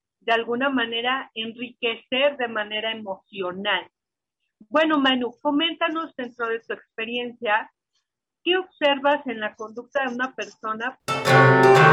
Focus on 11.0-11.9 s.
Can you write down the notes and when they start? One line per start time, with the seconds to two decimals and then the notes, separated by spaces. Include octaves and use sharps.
11.08 A4
11.25 C3 D#3 F#3 A3
11.63 G4
11.75 C3 D#3 F#3 A3 A4